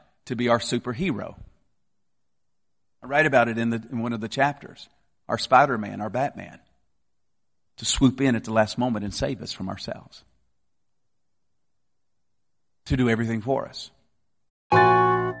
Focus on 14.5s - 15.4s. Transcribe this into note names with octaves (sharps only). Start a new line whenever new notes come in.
A#1 F#4 G#5 C6 C#6 A6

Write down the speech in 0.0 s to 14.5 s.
to be our superhero. I write about it in, the, in one of the chapters. Our Spider-Man, our Batman. To swoop in at the last moment and save us from ourselves to do everything for us.